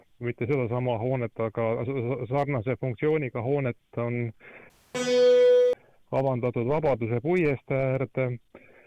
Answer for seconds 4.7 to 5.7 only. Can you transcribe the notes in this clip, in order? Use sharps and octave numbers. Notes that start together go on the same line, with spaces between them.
B3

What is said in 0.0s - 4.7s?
mitte sedasama hoonet, aga sarnase funktsiooniga hoonet on